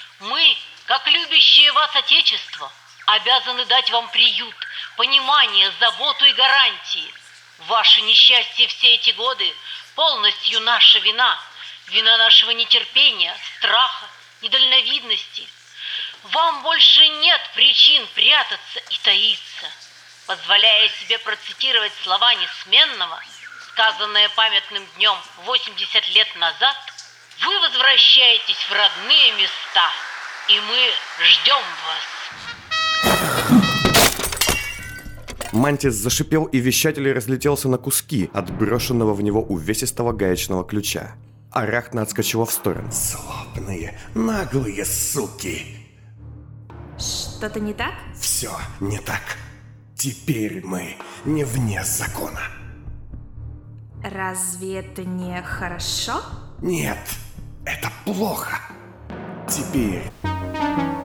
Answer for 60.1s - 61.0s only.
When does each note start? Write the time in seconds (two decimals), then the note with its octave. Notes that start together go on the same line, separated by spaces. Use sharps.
60.24 F#2 D#4
60.42 F#2
60.54 D#4
60.59 F#2 D4
60.77 E3 C#4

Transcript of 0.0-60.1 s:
Мы, как любящее вас Отечество, обязаны дать вам приют, понимание, заботу и гарантии. Ваше несчастье все эти годы– полностью наша вина, вина нашего нетерпения, страха, недальновидности. Вам больше нет причин прятаться и таиться. Позволяя себе процитировать слова Несменного, сказанные памятным днем 80 лет назад, вы возвращаетесь в родные места, и мы ждем вас. Мантис зашипел, и вещатель разлетелся на куски от брошенного в него увесистого гаечного ключа. Арахна отскочила в сторону. Злобные, наглые суки. Что-то не так? Все не так. Теперь мы не вне закона. Разве это не хорошо? Нет, это плохо. Теперь